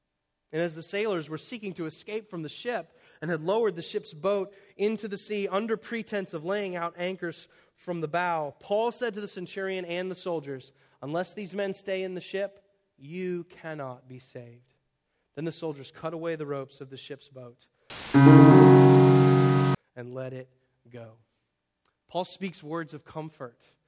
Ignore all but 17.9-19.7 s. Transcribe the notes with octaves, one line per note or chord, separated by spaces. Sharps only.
C#3
D#3
D#3
F#3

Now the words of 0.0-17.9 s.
And as the sailors were seeking to escape from the ship and had lowered the ship's boat into the sea under pretense of laying out anchors from the bow, Paul said to the centurion and the soldiers, Unless these men stay in the ship, you cannot be saved. Then the soldiers cut away the ropes of the ship's boat